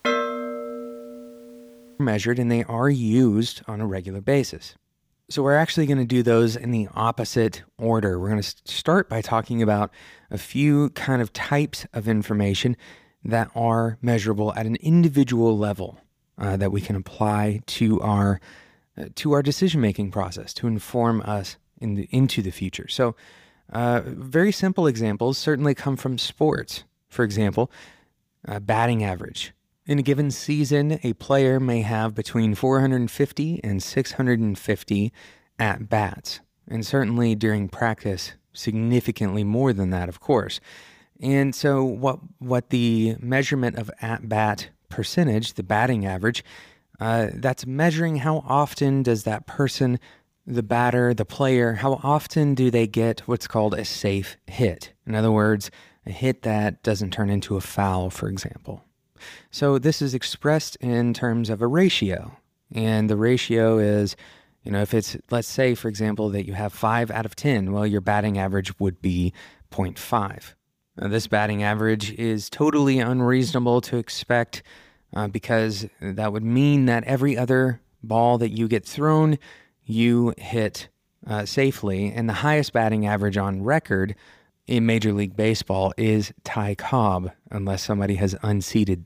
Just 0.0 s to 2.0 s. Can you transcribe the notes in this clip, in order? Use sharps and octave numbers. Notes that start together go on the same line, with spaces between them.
B3 A#4 D5 E6 C7